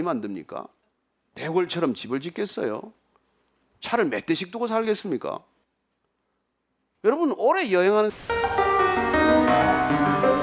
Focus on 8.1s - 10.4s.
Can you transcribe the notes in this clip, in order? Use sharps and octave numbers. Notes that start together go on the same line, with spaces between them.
A#4
G5
G4
F#4
A#3
D#4
B3
C2
F#5
D3
G3
C4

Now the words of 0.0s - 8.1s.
만듭니까? 대궐처럼 집을 짓겠어요? 차를 몇 대씩 두고 살겠습니까? 여러분 오래 여행하는